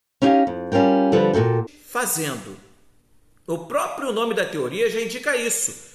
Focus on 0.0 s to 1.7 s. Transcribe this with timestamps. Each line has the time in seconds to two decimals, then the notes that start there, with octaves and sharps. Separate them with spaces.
0.22 C#4 D#4 E4 G4 F5 G#5
0.47 F2
0.72 G3 C#4 F4 A#4 G5
1.12 F2 D3 F3 G3 A4 B4
1.33 A#2 F#4 A4 G5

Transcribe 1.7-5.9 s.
fazendo. O próprio nome da teoria já indica isso: